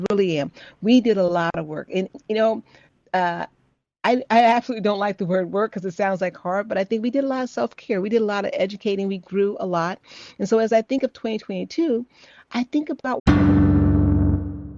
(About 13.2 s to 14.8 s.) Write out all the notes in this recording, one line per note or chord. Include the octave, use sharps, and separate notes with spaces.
C#2 F#2 A2 D4